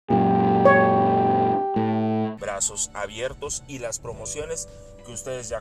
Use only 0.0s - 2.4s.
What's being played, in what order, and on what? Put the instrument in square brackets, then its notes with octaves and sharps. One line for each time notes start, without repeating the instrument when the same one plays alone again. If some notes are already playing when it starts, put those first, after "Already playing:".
[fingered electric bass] F#2 A#2 [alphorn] G4
[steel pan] C#5
[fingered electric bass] A2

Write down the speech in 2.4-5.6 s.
brazos abiertos y las promociones que ustedes ya